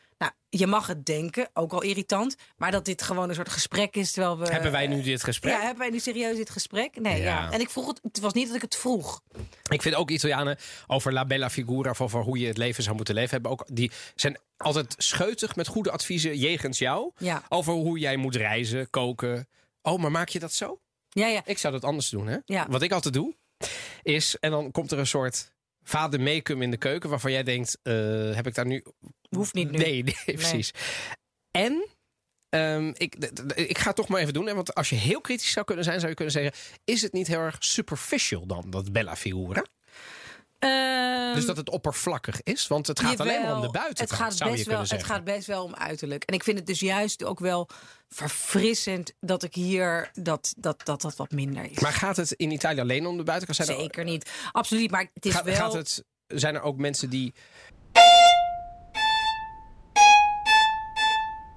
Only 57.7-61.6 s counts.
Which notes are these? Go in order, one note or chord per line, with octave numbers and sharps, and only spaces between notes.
F5
A5
G#5
A5
A5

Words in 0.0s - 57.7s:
nou, je mag het denken, ook al irritant. Maar dat dit gewoon een soort gesprek is, terwijl we... Hebben wij nu dit gesprek? Ja, hebben wij nu serieus dit gesprek? Nee, Ja. ja. En ik vroeg het, het was niet dat ik het vroeg. Ik vind ook Italianen over La Bella Figura, of over hoe je het leven zou moeten leven, hebben ook, die zijn altijd scheutig met goede adviezen jegens jou. Ja. Over hoe jij moet reizen, koken. Oh, maar maak je dat zo? Ja, ja. Ik zou dat anders doen, hè? Ja. Wat ik altijd doe, is, en dan komt er een soort vader make in de keuken, waarvan jij denkt, eh, heb ik daar nu... Hoeft niet nu. Nee, nee, precies. En... ehm, ik, ik ga het toch maar even doen. Hè, want als je heel kritisch zou kunnen zijn, zou je kunnen zeggen: Is het niet heel erg superficial dan, dat Bella Figura? Ehm, Dus dat het oppervlakkig is? Want het gaat alleen maar om de buitenkant, het gaat zou je best wel, Het gaat best wel om uiterlijk. En ik vind het dus juist ook wel verfrissend dat ik hier dat dat, dat, dat wat minder is. Maar gaat het in Italië alleen om de buitenkant? Zijn er- Zeker niet. Absoluut. Maar het is gaat, wel. gaat het, zijn er ook mensen die